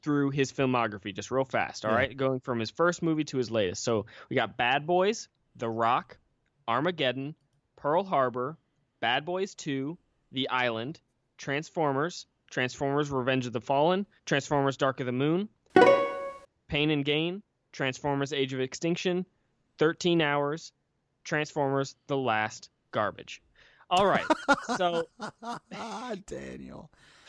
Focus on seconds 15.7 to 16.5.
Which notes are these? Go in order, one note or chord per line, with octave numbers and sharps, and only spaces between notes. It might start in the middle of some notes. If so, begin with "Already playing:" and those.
F#4
B4
C#5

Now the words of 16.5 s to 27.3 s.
Pain and Gain, Transformers Age of Extinction, 13 Hours, Transformers The Last Garbage. All right. So Daniel.